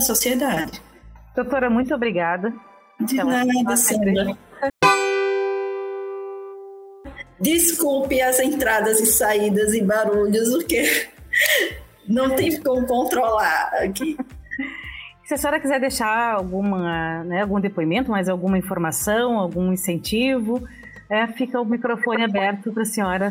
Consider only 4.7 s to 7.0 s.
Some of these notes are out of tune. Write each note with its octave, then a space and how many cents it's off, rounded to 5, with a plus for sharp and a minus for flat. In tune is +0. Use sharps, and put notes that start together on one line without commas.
G4 +0 B4 +15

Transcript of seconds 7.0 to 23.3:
Desculpe as entradas e saídas e barulhos, porque não tem como controlar aqui. Se a senhora quiser deixar alguma, né, algum depoimento, mais alguma informação, algum incentivo, é, fica o microfone aberto para a senhora